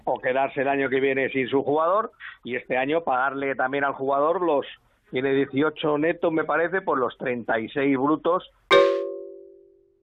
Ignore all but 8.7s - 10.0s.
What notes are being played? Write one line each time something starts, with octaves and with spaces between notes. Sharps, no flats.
F4 G4 B4 C#5